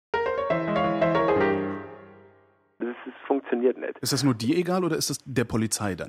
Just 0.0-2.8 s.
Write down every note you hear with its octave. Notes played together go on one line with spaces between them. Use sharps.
A#4
C5
C#5
E3 C5 E5
G#3
C#5 F5
E3
E3 C5 E5
E3 A#4 C#5
G#4 C5
G2 G4 A#4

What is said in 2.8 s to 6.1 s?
Das, das, funktioniert nicht. Ist das nur dir egal oder ist das der Polizei dann?